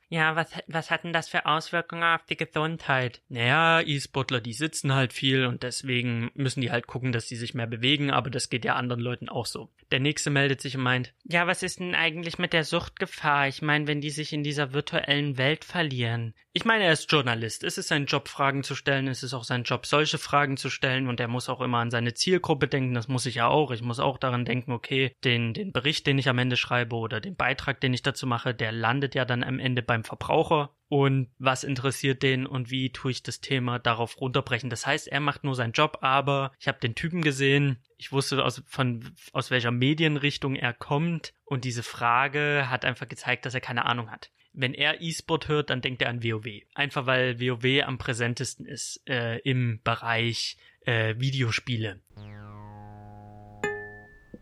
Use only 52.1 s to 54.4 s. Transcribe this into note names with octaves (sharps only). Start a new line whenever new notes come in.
G#2
G#4 A6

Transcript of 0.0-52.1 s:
Ja, was, was hat denn das für Auswirkungen auf die Gesundheit? Naja, E-Sportler, die sitzen halt viel und deswegen müssen die halt gucken, dass sie sich mehr bewegen, aber das geht ja anderen Leuten auch so. Der nächste meldet sich und meint, ja, was ist denn eigentlich mit der Suchtgefahr? Ich meine, wenn die sich in dieser virtuellen Welt verlieren. Ich meine, er ist Journalist. Es ist sein Job, Fragen zu stellen. Es ist auch sein Job, solche Fragen zu stellen und er muss auch immer an seine Zielgruppe denken. Das muss ich ja auch. Ich muss auch daran denken, okay, den, den Bericht, den ich am Ende schreibe oder den Beitrag, den ich dazu mache, der landet ja dann am Ende beim Verbraucher und was interessiert den und wie tue ich das Thema darauf runterbrechen. Das heißt, er macht nur seinen Job, aber ich habe den Typen gesehen, ich wusste aus, von, aus welcher Medienrichtung er kommt und diese Frage hat einfach gezeigt, dass er keine Ahnung hat. Wenn er E-Sport hört, dann denkt er an WoW. Einfach weil WoW am präsentesten ist äh, im Bereich äh, Videospiele.